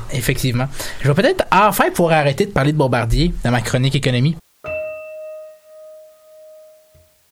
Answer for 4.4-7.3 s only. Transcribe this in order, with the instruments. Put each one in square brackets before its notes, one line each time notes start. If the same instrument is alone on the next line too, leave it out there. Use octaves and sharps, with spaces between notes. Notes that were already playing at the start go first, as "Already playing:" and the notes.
[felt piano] D#5 E7